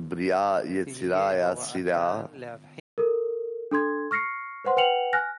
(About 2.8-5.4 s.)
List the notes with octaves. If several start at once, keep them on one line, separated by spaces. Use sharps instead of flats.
A4 A#4
D4 A4 C6 G#6
C#6 F6 A#6 C7 C#7
B4 C5 F#5 C6
B4 F#5 G5 C#7 F7 F#7
G#5 F6 F#6 A#6